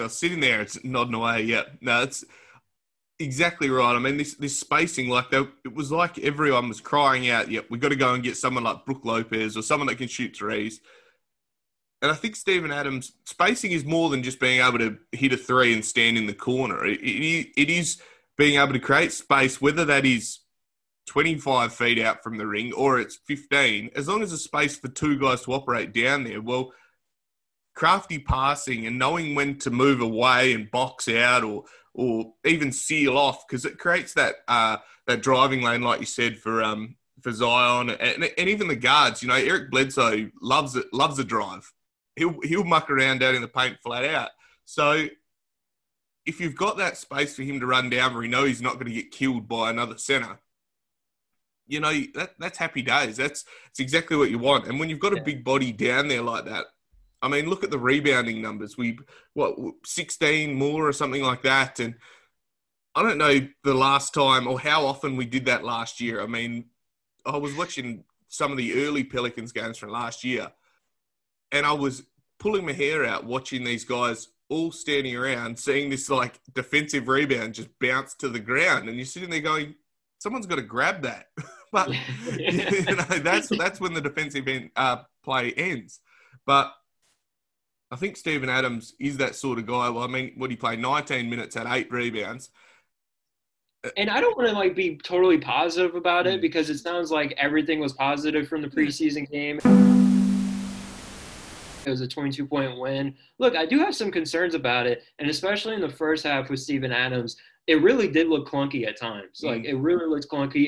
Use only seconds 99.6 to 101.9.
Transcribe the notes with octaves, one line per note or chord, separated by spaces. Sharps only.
G3 A3 B3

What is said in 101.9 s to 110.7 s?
It was a 22 point win. Look, I do have some concerns about it, and especially in the first half with Steven Adams, it really did look clunky at times. Like mm. it really looked clunky.